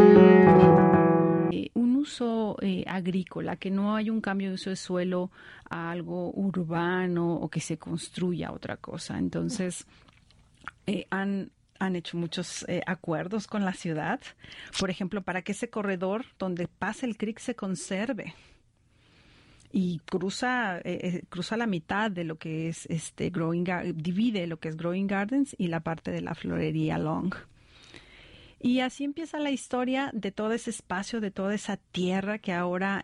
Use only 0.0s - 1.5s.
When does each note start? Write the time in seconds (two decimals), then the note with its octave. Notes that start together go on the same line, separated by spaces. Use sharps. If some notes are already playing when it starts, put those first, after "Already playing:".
Already playing: F#3 G#3
0.16 F#3
0.47 E3
0.54 F#3
0.62 E3
0.70 F#3
0.78 E3
0.93 E3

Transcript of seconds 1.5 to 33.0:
un uso agrícola, que no haya un cambio de uso de suelo a algo urbano o que se construya otra cosa. Entonces, han han hecho muchos eh, acuerdos con la ciudad, por ejemplo, para que ese corredor donde pasa el creek se conserve y cruza eh, eh, cruza la mitad de lo que es este growing divide lo que es growing gardens y la parte de la florería long. Y así empieza la historia de todo ese espacio, de toda esa tierra que ahora